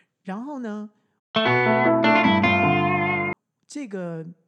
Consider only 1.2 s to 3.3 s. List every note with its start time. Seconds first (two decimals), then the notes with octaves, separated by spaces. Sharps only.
1.36 A3
1.45 B2 B3
1.66 A3
1.85 E4
2.04 A3 D4
2.15 F4
2.24 G2 E4
2.43 G2 F4
2.63 D3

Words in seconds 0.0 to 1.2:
然后呢，